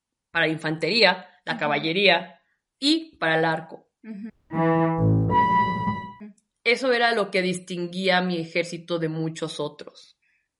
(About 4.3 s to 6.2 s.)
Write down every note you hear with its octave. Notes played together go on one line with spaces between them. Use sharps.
E3
A1
B5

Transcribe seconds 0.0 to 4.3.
para infantería, la caballería y para el arco.